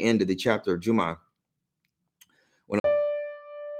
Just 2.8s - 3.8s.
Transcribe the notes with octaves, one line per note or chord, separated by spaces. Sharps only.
D5